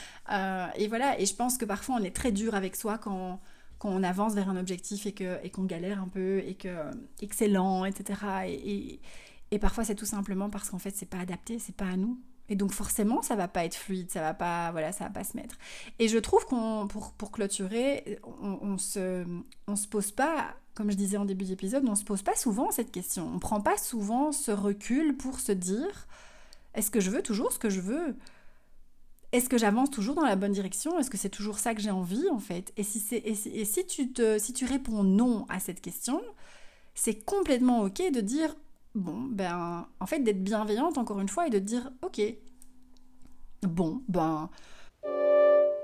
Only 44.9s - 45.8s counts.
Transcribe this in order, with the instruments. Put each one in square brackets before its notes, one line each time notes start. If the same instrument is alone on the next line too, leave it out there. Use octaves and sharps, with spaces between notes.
[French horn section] C#4 F#4 G#4 C5 D5